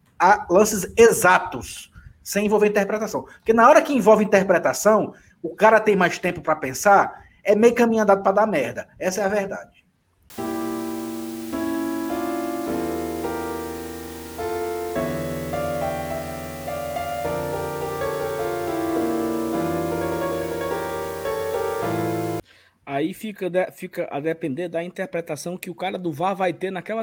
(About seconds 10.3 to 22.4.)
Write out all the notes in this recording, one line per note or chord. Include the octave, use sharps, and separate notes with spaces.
A#2 G3 E4 G4
C#4 E4
D4 F4
E2 E3 G3 F4 A4
G4 A#4
F4 A4
E2 D3 G3 C#5 E5
D5 F5
E5 G5
E5 G5
D5 F5
D5 F5
F2 D3 F3 A#4 D5
G4 A#4
G4 A#4
A4 C#5
G4 A#4
F4 A4
E4 G4
E4
A#3 D4
F2 E3 G3 D4 F4
A#4
C#5
A#4
C#5
A#4
C#5
A#4
C#5
G4 A#4
A4 C#5
G4 A#4
A2 E3 G3 F4 A4